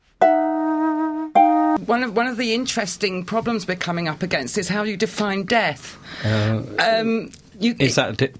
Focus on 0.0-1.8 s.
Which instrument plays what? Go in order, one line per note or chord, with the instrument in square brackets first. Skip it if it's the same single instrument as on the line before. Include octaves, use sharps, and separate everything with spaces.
[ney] D#4 [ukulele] E5 F#5
[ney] D#4 [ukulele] F5 G5